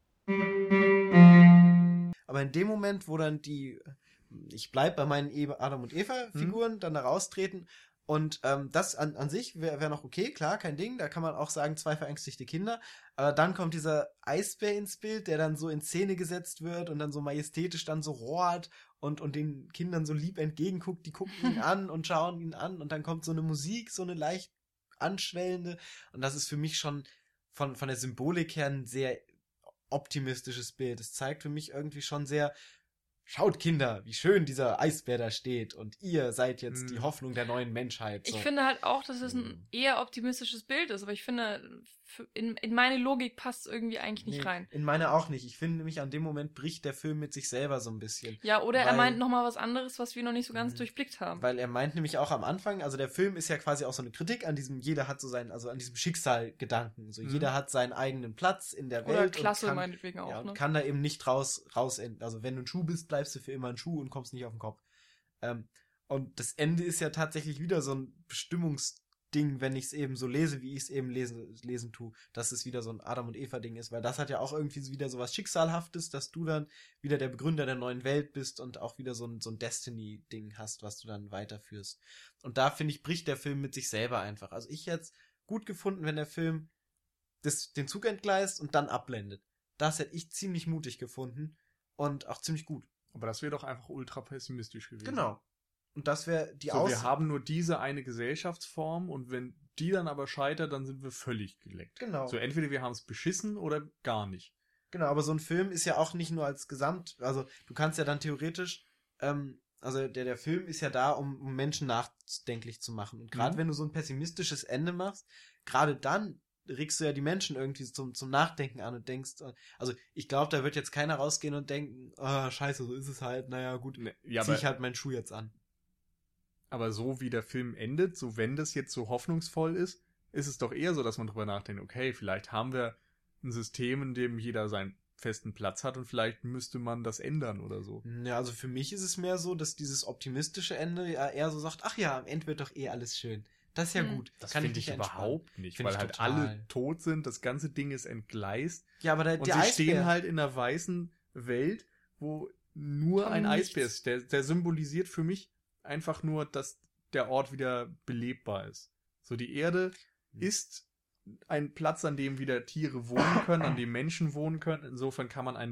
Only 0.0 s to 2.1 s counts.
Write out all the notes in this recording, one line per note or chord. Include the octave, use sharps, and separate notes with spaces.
G3
G3
F3